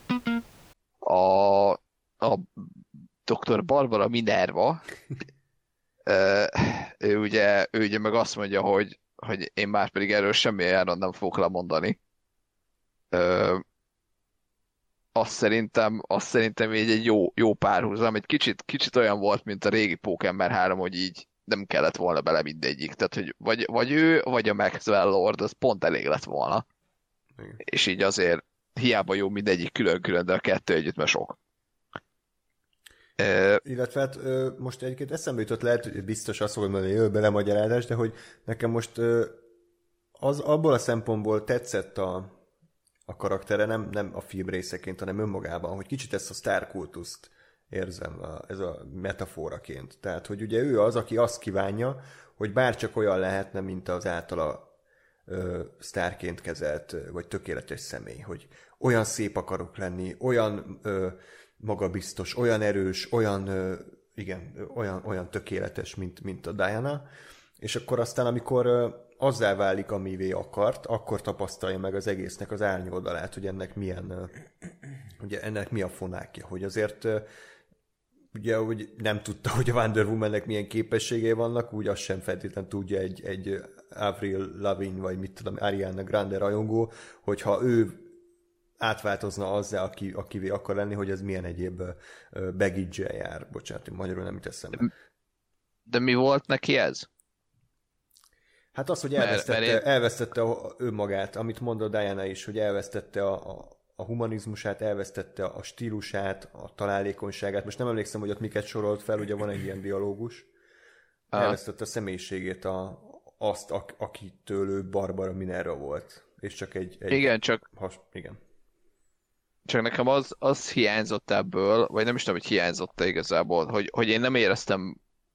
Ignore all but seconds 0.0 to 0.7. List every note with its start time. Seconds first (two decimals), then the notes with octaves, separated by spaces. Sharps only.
0.11 B3
0.27 A#3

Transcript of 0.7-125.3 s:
a, a dr. Barbara Minerva, ő ugye, ő ugye meg azt mondja, hogy, hogy én már pedig erről semmilyen áron nem fogok lemondani. Ö, azt szerintem, azt szerintem így egy jó, jó párhuzam. Egy kicsit, kicsit olyan volt, mint a régi Pokémon 3, hogy így nem kellett volna bele mindegyik. Tehát, hogy vagy, vagy ő, vagy a Maxwell Lord, az pont elég lett volna. Igen. És így azért hiába jó mindegyik külön-külön, de a kettő együtt már sok. Illetve hát ö, most egyébként eszembe jutott, lehet, hogy biztos azt fogod mondani, hogy jö, belemagyarázás, de hogy nekem most ö, az abból a szempontból tetszett a, a karaktere, nem, nem a film részeként, hanem önmagában, hogy kicsit ezt a sztárkultuszt érzem a, ez a metaforaként. Tehát, hogy ugye ő az, aki azt kívánja, hogy bárcsak olyan lehetne, mint az általa ö, sztárként kezelt, vagy tökéletes személy, hogy olyan szép akarok lenni, olyan ö, magabiztos, olyan erős, olyan, ö, igen, olyan, olyan tökéletes, mint, mint a Diana, és akkor aztán, amikor azzá válik, amivé akart, akkor tapasztalja meg az egésznek az árnyoldalát, hogy ennek milyen, ugye ennek mi a fonákja, hogy azért ugye, hogy nem tudta, hogy a Wonder Womannek milyen képességei vannak, úgy azt sem feltétlen tudja egy, egy Avril Lavigne, vagy mit tudom, Ariana Grande rajongó, hogyha ő átváltozna azzá, aki, akivé akar lenni, hogy ez milyen egyéb baggage jár. Bocsánat, magyarul nem jut eszembe. de mi volt neki ez? Hát az, hogy Mert- elvesztette, mert én- elvesztette a- önmagát, amit mondott Diana is, hogy elvesztette a, a, a humanizmusát, elvesztette a stílusát, a találékonyságát. Most nem emlékszem, hogy ott miket sorolt fel, ugye van egy ilyen dialógus. Elvesztette a személyiségét, a, azt, ak, akitől ő Barbara Minerva volt. És csak egy... egy Igen, csak Has, igen. Csak nekem az, az hiányzott ebből, vagy nem is tudom, hogy hiányzott-e igazából, hogy, hogy én nem éreztem